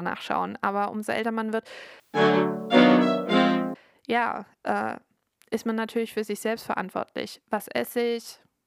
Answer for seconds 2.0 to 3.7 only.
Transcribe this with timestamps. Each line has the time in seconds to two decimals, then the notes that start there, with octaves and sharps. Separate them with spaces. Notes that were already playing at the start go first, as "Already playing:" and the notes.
2.15 D3 F#3 A3 G#5
2.71 D#3 F#3 B3 D4 F5
3.00 E5
3.28 F3 G#3 C4 F5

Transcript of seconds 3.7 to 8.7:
ja, äh, ist man natürlich für sich selbst verantwortlich. Was esse ich?